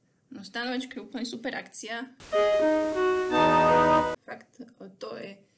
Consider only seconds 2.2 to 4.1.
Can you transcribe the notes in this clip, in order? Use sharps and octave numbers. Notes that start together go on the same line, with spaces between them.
G#4 D#5
D#4
F#4
E2 B3 D#4 A5
B4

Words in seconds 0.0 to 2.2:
No, stanovačka je úplne super akcia.